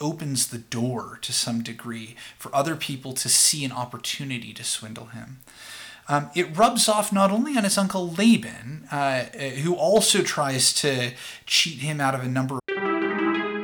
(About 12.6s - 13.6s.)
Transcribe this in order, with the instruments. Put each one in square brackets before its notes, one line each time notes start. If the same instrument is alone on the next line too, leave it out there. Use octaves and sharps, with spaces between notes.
[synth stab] G4
G3
E4
G#3 G4
D#4
E4
G#3
G#4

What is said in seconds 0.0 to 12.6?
opens the door to some degree for other people to see an opportunity to swindle him. Um, it rubs off not only on his uncle Laban, uh, who also tries to cheat him out of a number